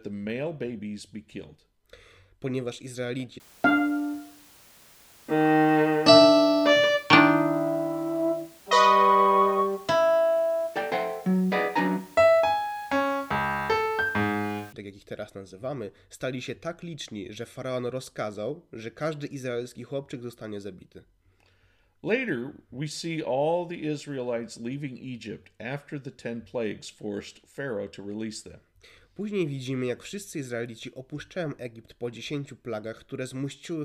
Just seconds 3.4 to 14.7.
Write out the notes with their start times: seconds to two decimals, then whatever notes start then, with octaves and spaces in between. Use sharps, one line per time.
3.64 D4 F5
5.30 D#3
6.07 D4 E5
6.66 D5
7.10 D#3 D4 E4
8.71 G3 B4 D#5 B5 C#6
9.89 E4
10.76 A4 D5 G5
10.92 A4 C5 E5 F#5 G5
11.26 F#3
11.52 G#4 B4 D5 D#5 F#5
11.75 F#2 B3 D4 B4 G#5 A#5
12.17 E5
12.43 G#5
12.91 C#4
13.30 C#2
13.70 A4
13.99 G6
14.15 G#2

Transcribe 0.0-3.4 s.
the male babies be killed. Ponieważ Izraelici,